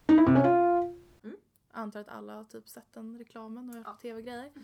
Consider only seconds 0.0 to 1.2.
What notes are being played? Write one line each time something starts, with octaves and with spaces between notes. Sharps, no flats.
D#4
E4
C3
C#4
F4